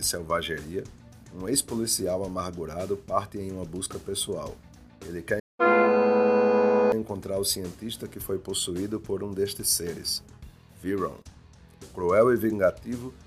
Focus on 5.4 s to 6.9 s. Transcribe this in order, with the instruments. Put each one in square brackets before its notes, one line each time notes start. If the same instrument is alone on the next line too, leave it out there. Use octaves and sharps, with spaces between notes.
[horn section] A2 G#3 B3 F4